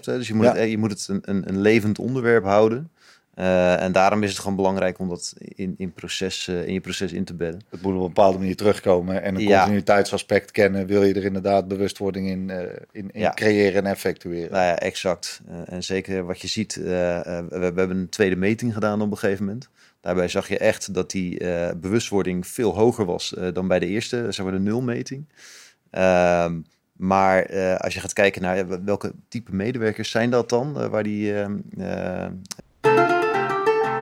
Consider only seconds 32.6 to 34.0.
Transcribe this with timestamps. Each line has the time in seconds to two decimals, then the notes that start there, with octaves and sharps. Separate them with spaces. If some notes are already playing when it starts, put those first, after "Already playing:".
32.84 C3 A3 C4 A4
32.97 F4
33.09 F4
33.22 A4
33.33 C3 A3 C4 G4
33.50 G4
33.66 A4
33.83 C3 A3 C4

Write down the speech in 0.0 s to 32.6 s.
Hè? Dus je moet, Ja. het, je moet het een, een, een levend onderwerp houden. En daarom is het gewoon belangrijk om dat in, in, proces, in je proces in te bedden. Het moet op een bepaalde manier terugkomen. En een Ja. continuïteitsaspect kennen. Wil je er inderdaad bewustwording in, in, in Ja. creëren en effectueren. Nou ja, exact. En zeker wat je ziet, we, we hebben een tweede meting gedaan op een gegeven moment. Daarbij zag je echt dat die eh, bewustwording veel hoger was eh, dan bij de eerste, zeg maar de nulmeting. Ehm, maar eh, als je gaat kijken naar welke type medewerkers zijn dat dan, waar, die, ehm, eh, eh,